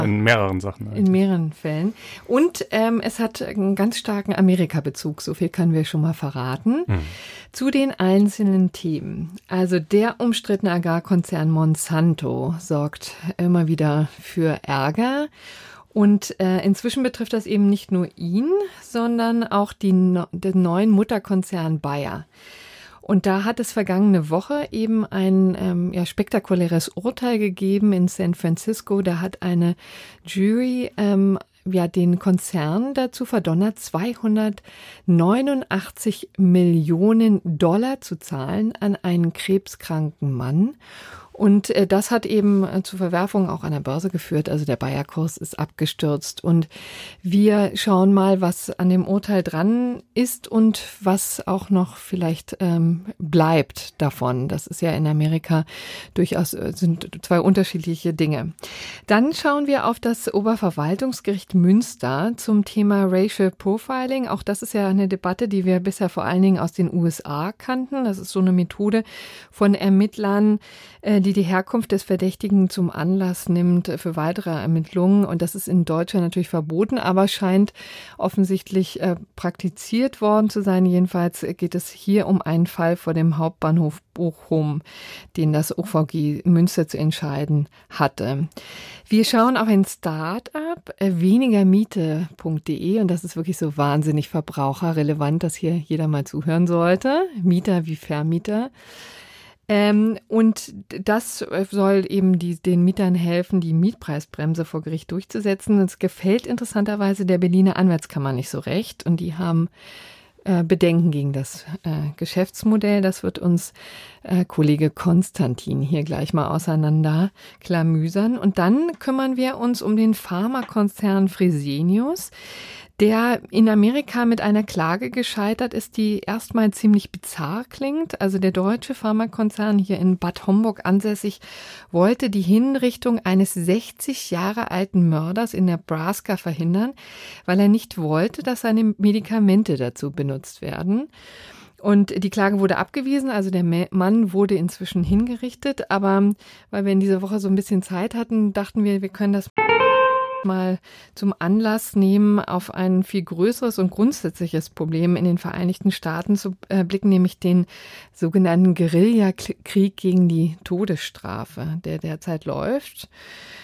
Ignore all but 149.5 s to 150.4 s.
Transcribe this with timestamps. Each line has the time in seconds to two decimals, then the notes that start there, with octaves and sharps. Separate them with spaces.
149.58 A4
149.69 A#4
149.80 C5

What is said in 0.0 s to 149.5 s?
In mehreren Sachen. Eigentlich. In mehreren Fällen. Und ähm, es hat einen ganz starken Amerika-Bezug, so viel können wir schon mal verraten. Mhm. Zu den einzelnen Themen. Also der umstrittene Agrarkonzern Monsanto sorgt immer wieder für Ärger. Und äh, inzwischen betrifft das eben nicht nur ihn, sondern auch die, den neuen Mutterkonzern Bayer. Und da hat es vergangene Woche eben ein ähm, ja, spektakuläres Urteil gegeben in San Francisco. Da hat eine Jury ähm, ja den Konzern dazu verdonnert, 289 Millionen Dollar zu zahlen an einen krebskranken Mann. Und äh, das hat eben äh, zu Verwerfungen auch an der Börse geführt. Also der Bayer-Kurs ist abgestürzt. Und wir schauen mal, was an dem Urteil dran ist und was auch noch vielleicht ähm, bleibt davon. Das ist ja in Amerika durchaus äh, sind zwei unterschiedliche Dinge. Dann schauen wir auf das Oberverwaltungsgericht Münster zum Thema Racial Profiling. Auch das ist ja eine Debatte, die wir bisher vor allen Dingen aus den USA kannten. Das ist so eine Methode von Ermittlern, äh, die die Herkunft des Verdächtigen zum Anlass nimmt für weitere Ermittlungen. Und das ist in Deutschland natürlich verboten, aber scheint offensichtlich äh, praktiziert worden zu sein. Jedenfalls geht es hier um einen Fall vor dem Hauptbahnhof Bochum, den das OVG Münster zu entscheiden hatte. Wir schauen auf ein Start-up, äh, wenigermiete.de und das ist wirklich so wahnsinnig verbraucherrelevant, dass hier jeder mal zuhören sollte. Mieter wie Vermieter. Ähm, und das soll eben die, den Mietern helfen, die Mietpreisbremse vor Gericht durchzusetzen. Es gefällt interessanterweise der Berliner Anwaltskammer nicht so recht und die haben äh, Bedenken gegen das äh, Geschäftsmodell. Das wird uns äh, Kollege Konstantin hier gleich mal auseinander klamüsern. Und dann kümmern wir uns um den Pharmakonzern Fresenius der in Amerika mit einer Klage gescheitert ist, die erstmal ziemlich bizarr klingt. Also der deutsche Pharmakonzern hier in Bad Homburg ansässig wollte die Hinrichtung eines 60 Jahre alten Mörders in Nebraska verhindern, weil er nicht wollte, dass seine Medikamente dazu benutzt werden. Und die Klage wurde abgewiesen, also der Mann wurde inzwischen hingerichtet, aber weil wir in dieser Woche so ein bisschen Zeit hatten, dachten wir, wir können das